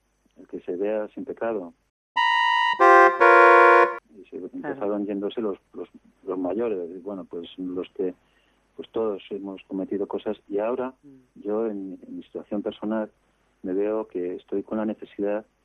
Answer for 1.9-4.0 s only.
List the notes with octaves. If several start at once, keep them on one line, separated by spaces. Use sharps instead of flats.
A#5 B5
F4 G4 C5
F4 A#4 B4 C#5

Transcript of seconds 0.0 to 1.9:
el que se vea sin pecado.